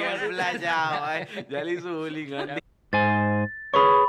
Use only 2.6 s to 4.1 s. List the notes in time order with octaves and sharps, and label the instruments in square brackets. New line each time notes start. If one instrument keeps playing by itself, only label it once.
[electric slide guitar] G#2 C5 G#5 [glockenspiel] A6
[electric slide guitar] G#4 B4 C#5 [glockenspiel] B5 C#6